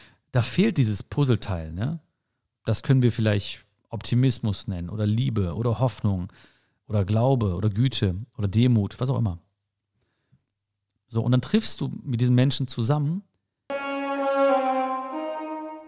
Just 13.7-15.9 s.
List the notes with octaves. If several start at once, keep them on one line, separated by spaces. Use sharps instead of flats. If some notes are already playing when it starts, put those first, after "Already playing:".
Already playing: C#4
C#4
C4
D#4